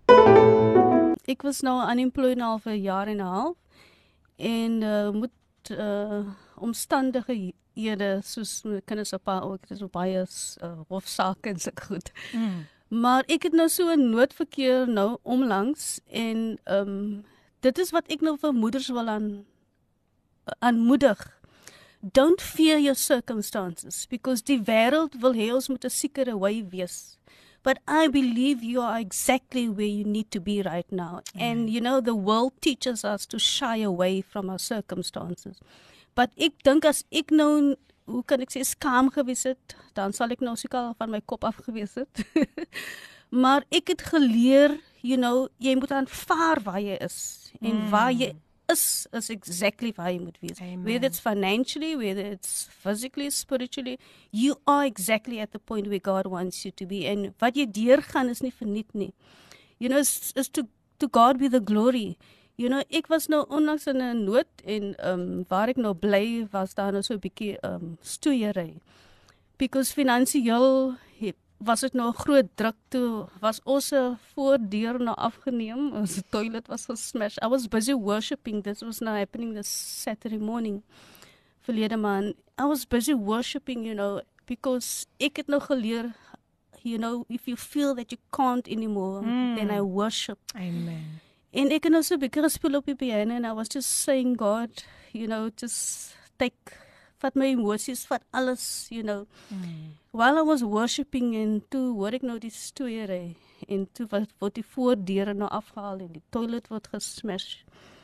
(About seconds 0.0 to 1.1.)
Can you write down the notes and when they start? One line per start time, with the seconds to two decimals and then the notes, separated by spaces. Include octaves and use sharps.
0.09 A3 B4
0.18 A4
0.26 A2 G4
0.36 A4
0.42 A2
0.58 A2
0.75 B3 F#4
0.91 B3 E4